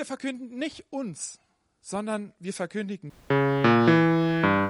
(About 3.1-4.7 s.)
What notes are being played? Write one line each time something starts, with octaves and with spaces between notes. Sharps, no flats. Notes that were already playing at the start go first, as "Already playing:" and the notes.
C#3
A#2
E3
G2